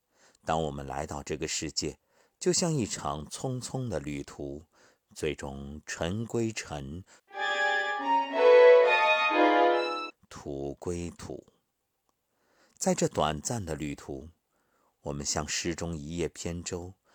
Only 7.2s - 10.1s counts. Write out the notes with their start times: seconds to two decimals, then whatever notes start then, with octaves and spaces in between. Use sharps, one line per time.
7.35 G4 G#4 D5 G#6 A6
7.99 C#4 A#5
8.33 F#4 A4 B4 C#5 E5
8.84 D#5 F5 A5 C#6 D#6
9.32 D#4 F4 G#4 B4 D5 F5
9.73 E6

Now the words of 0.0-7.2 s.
当我们来到这个世界，就像一场匆匆的旅途，最终尘归尘，